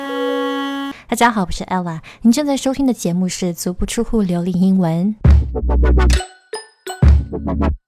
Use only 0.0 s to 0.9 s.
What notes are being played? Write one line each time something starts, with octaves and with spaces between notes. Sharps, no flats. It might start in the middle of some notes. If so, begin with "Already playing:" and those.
Already playing: C#4
B4
C#5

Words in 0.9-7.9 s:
大家好，我是 Ella。您正在收听的节目是《足不出户流利英文》。